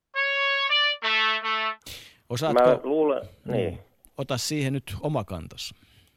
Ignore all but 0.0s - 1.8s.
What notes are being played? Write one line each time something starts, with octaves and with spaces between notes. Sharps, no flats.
C#5
D5
A3
A3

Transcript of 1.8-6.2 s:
Osaatko, Mä luulen, niin. Ota siihen nyt oma kantas.